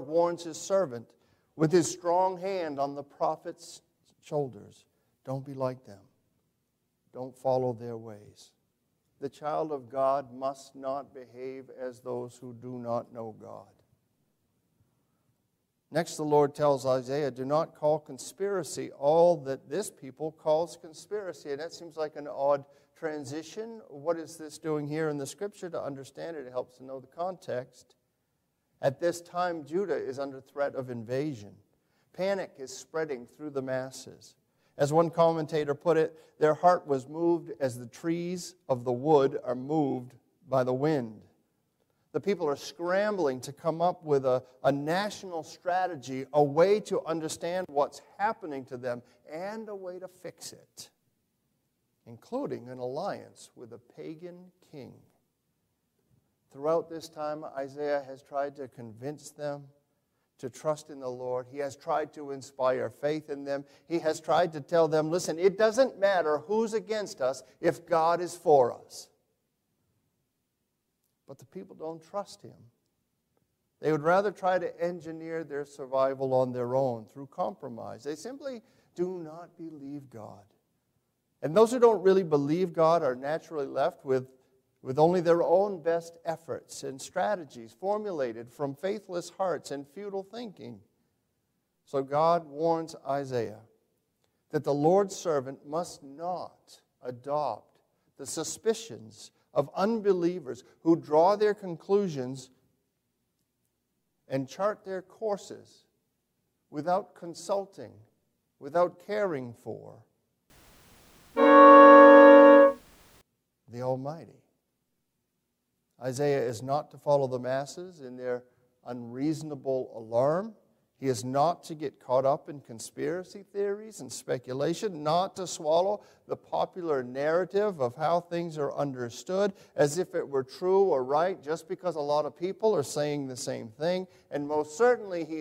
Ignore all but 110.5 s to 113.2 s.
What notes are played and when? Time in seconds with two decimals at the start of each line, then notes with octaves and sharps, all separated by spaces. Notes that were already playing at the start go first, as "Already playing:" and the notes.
111.38 B3 D4 A#4 C#5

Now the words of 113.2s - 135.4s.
the Almighty. Isaiah is not to follow the masses in their unreasonable alarm. He is not to get caught up in conspiracy theories and speculation, not to swallow the popular narrative of how things are understood as if it were true or right just because a lot of people are saying the same thing. And most certainly, he